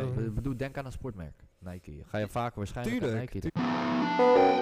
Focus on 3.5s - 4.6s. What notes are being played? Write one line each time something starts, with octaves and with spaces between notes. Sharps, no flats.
F3 B3
D4
B3
F#2 F#5 G5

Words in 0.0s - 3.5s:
Gewoon- Ik bedoel, denk aan een sportmerk. Nike. Ga je vaker waarschijnlijk aan Tuurlijk, Nike denken.